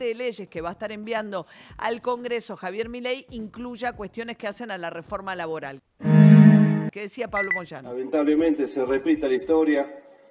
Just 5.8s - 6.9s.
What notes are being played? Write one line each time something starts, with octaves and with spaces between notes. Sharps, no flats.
D#3 G#3 A3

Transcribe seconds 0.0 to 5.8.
de leyes que va a estar enviando al Congreso Javier Milei incluya cuestiones que hacen a la reforma laboral.